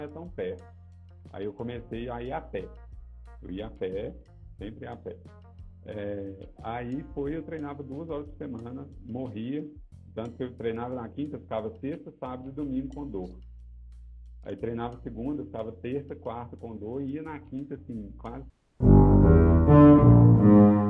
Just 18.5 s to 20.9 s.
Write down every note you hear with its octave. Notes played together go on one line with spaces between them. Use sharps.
G1
E2
D3
A#1
G#2